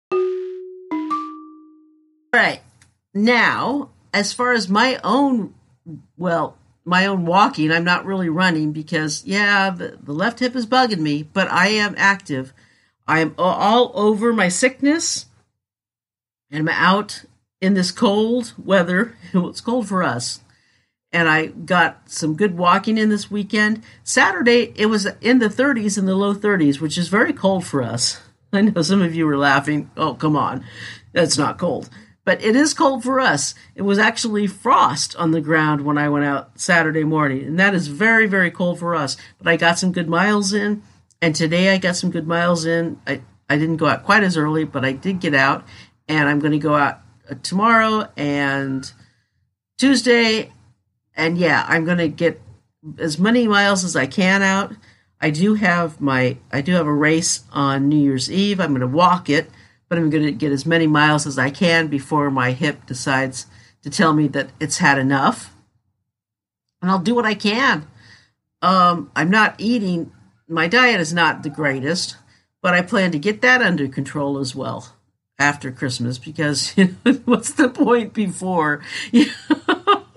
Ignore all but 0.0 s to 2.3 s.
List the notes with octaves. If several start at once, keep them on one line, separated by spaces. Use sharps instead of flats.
F#4
D#4
D6